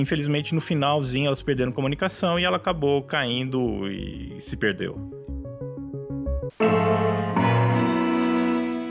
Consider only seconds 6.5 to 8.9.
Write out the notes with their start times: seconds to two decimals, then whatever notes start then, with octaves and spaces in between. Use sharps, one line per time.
6.60 G#2 F3 A3 E5 E7
7.37 F#2 A#2 B4
7.71 B3 E4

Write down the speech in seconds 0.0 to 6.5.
infelizmente no finalzinho elas perderam comunicação e ela acabou caindo e se perdeu.